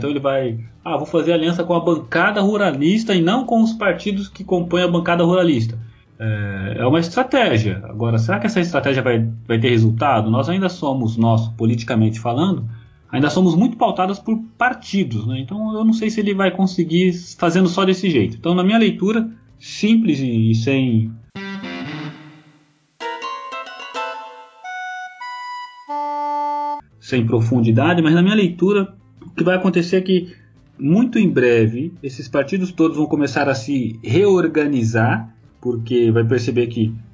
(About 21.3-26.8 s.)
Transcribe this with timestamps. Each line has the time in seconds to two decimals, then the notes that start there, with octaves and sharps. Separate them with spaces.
21.36 G3
21.63 C4 F4
21.85 D3 D#3
23.00 E4 A#4 B4 A#5
23.22 C#5 C6
23.52 C5 E5
23.66 F#5
23.79 C#5 B5
23.94 B4 C5 E5 A5
24.64 F#5
25.21 B5
25.89 D4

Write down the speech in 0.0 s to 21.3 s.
então ele vai. Ah, vou fazer aliança com a bancada ruralista e não com os partidos que compõem a bancada ruralista. É, é uma estratégia. Agora, será que essa estratégia vai, vai ter resultado? Nós ainda somos, nós, politicamente falando, ainda somos muito pautados por partidos. Né? Então, eu não sei se ele vai conseguir fazendo só desse jeito. Então, na minha leitura, simples e sem,